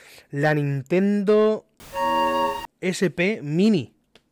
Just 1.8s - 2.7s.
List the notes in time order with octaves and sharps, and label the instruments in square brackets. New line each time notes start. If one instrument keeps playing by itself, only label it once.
[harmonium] E2 C#5 [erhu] A#5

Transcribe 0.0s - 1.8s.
La Nintendo